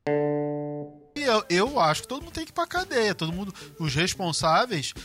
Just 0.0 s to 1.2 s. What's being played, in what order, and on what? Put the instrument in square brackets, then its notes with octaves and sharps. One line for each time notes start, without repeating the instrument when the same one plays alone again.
[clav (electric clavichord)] D3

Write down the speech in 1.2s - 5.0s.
e eu, eu acho que todo mundo tem que ir pra cadeia, todo mundo, os responsáveis,